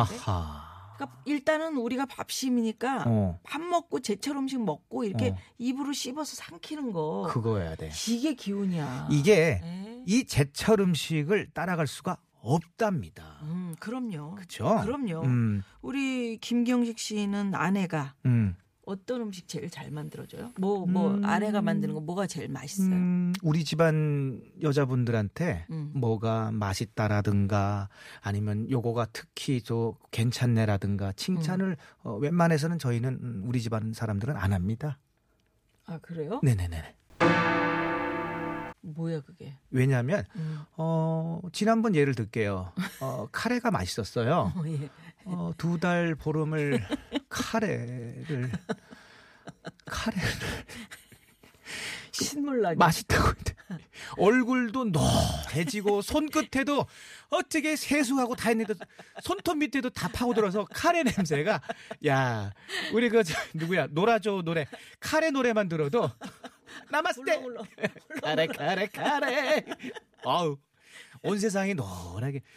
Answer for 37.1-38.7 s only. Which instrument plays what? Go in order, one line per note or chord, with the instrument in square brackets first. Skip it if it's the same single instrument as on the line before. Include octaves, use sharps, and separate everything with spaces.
[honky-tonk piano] G2 A#2 E3 F3